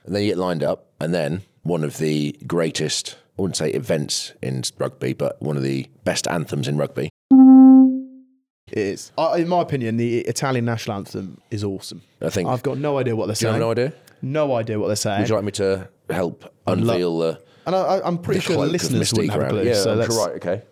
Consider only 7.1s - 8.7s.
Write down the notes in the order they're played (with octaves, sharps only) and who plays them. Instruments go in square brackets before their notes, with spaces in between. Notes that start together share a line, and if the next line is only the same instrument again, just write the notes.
[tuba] C4